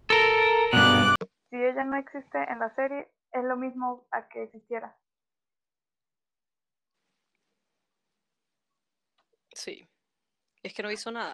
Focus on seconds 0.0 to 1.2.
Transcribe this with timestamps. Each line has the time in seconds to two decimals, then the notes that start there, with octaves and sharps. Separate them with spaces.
0.10 A4 A#4
0.73 G2 B2 D6 F#6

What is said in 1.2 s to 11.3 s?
si ella no existe en la serie, es lo mismo a que existiera. Sí es que no hizo nada.